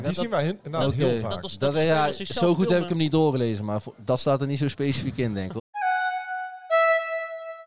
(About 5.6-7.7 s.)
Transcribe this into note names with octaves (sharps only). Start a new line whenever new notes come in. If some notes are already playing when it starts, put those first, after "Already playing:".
G#5
F#5
E5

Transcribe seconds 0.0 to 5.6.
die Dat- zien wij nou, dat- heel dat- vaak. dat Dat, dat ja, zo goed heb ik hem niet doorgelezen, maar dat staat er niet zo specifiek in, denk ik.